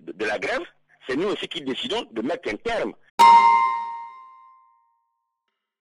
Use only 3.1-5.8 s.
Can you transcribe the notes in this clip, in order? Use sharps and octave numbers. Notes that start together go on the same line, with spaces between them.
A#5 C6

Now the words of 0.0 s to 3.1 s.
la grève, c'est nous aussi qui décidons de mettre un terme.